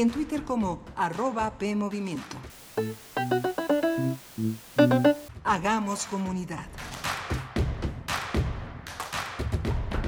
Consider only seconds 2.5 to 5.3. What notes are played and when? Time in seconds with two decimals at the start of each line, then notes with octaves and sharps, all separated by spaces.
2.77 A2 A4
3.17 B2 G4
3.31 F#4
3.44 F#4
3.58 E4
3.69 D4
3.83 E4
3.98 C3
4.38 A2
4.78 B2 D4
4.91 C4
5.04 D4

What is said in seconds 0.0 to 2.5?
en Twitter como arroba PMovimiento.